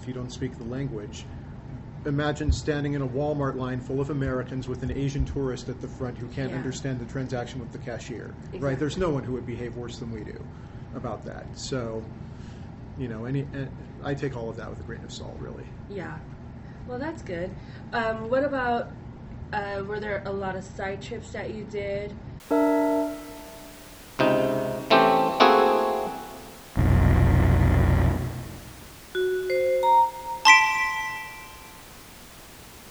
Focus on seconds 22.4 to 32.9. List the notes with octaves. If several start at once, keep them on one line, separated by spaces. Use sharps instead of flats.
D4 A#4 E5
C#2 C3 D#4
E3 A3 C4 C#4 G4
A3 A#3 C4 E4 F#4 G#4
F1 B1
F#4
C5
A#5
A5 C6 B6 D7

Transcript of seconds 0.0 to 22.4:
if you don't speak the language? Imagine standing in a Walmart line full of Americans with an Asian tourist at the front who can't Yeah. understand the transaction with the cashier. Right? There's no one who would behave worse than we do about that. So, you know, any and I take all of that with a grain of salt, really. Yeah. Well, that's good. Um, what about, uh, were there a lot of side trips that you did?